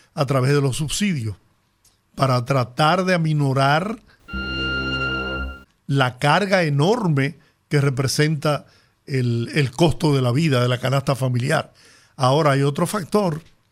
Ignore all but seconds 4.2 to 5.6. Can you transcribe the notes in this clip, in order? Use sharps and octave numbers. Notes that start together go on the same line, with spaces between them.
C2 F6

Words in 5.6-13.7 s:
la carga enorme que representa el, costo de la vida, de la canasta familiar. Ahora hay otro factor,